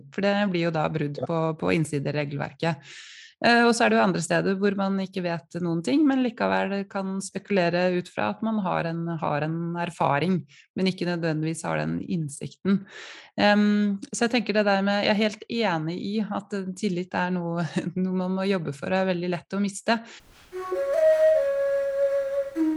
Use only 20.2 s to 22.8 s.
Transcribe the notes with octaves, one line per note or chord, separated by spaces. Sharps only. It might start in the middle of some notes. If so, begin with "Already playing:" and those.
F#4
C#5
E5
D#5
C#5
E4
D#4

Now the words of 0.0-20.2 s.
For det blir jo da brudd på, på innsideregelverket. Eh, og så er det jo andre steder hvor man ikke vet noen ting, men likevel kan spekulere ut fra at man har en, har en erfaring, men ikke nødvendigvis har den innsikten. Um, så jeg tenker det der med Jeg er helt enig i at tillit er noe, noe man må jobbe for og er veldig lett å miste.